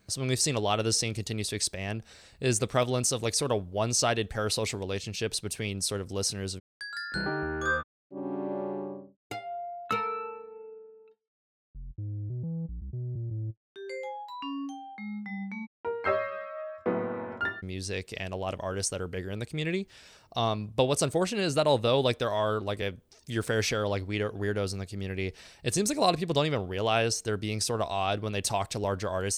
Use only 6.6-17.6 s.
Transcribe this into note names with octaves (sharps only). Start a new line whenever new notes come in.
G#6
F6 A6
C2 E3 G3 F#6
D3 D#4 G4
D#2
C5 D6 D#6 G6
G2 C#3 G3 C#4 D4 F#4
F5
A4 A#4 E6
F1
G#2
B2
E3
A#1
C2
B2
A#2
A2
G4
C5
G#5
B5
C#4
G5
G#3
G3
A3
A#4
C#5 D#5 E6 G6 C7
F#1 F#2 A2 B3
F6 A6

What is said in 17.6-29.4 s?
music and a lot of artists that are bigger in the community. Um, but what's unfortunate is that although like there are like a your fair share of like weirdos in the community, it seems like a lot of people don't even realize they're being sort of odd when they talk to larger artists.